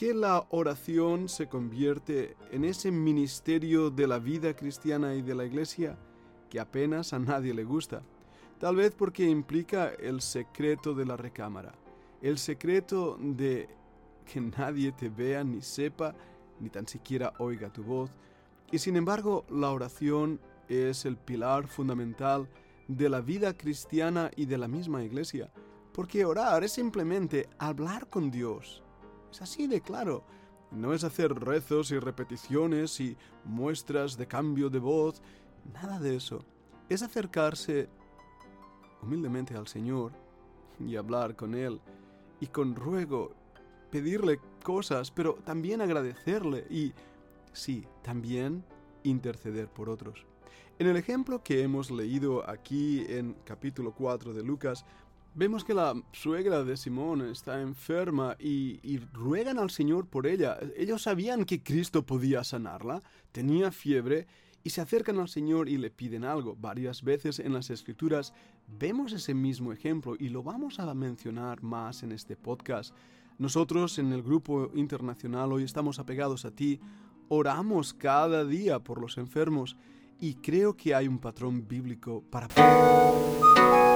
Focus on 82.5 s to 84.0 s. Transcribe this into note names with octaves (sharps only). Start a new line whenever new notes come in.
D3 D#3 B3 F#5
D#6
F#3 B3 F#4 D#6
G#5